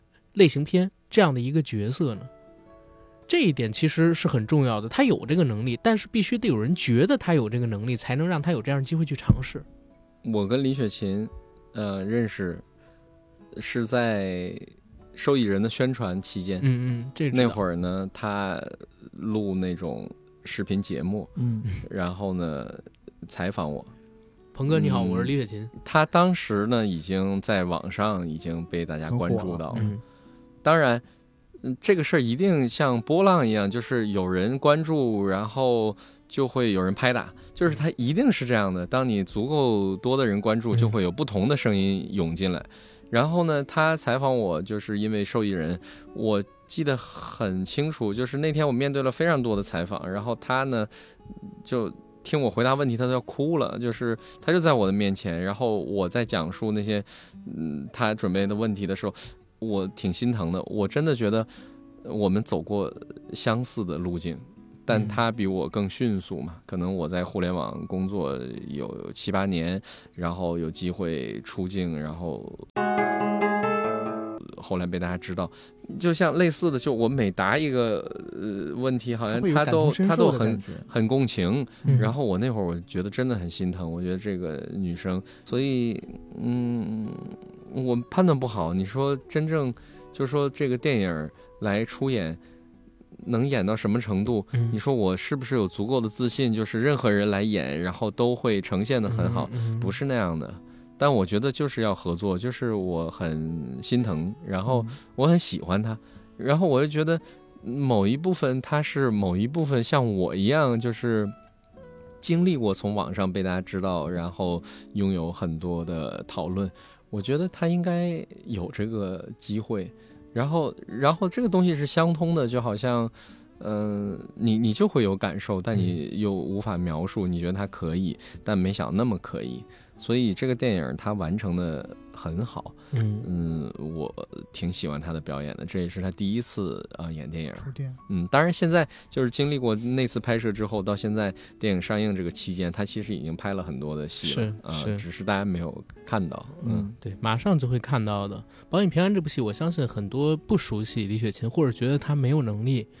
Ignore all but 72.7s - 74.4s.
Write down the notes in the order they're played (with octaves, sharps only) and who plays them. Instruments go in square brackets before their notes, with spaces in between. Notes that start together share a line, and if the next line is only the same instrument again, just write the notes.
[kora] G#3 F#4
A2 G#4
G#3
G#3 G#4
G#3 A4
A2
A2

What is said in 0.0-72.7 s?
类型片这样的一个角色呢？这一点其实是很重要的。他有这个能力，但是必须得有人觉得他有这个能力，才能让他有这样的机会去尝试。我跟李雪琴，呃，认识是在受益人的宣传期间。嗯嗯，这那会儿呢，他录那种视频节目，嗯， 然后呢采访我。鹏哥你好，嗯我是李雪琴。他当时呢已经在网上已经被大家关注到了。嗯当然，嗯这个事儿一定像波浪一样，就是有人关注，然后就会有人拍打，就是它一定是这样的。当你足够多的人关注，嗯就会有不同的声音涌进来。然后呢，他采访我，就是因为受益人，我记得很清楚，就是那天我面对了非常多的采访，然后他呢就。听我回答问题，他都要哭了。就是他就在我的面前，然后我在讲述那些，嗯，他准备的问题的时候，我挺心疼的。我真的觉得呃我们走过相似的路径，但嗯他比我更迅速嘛。可能我在互联网工作有七八年，然后有机会出镜，然后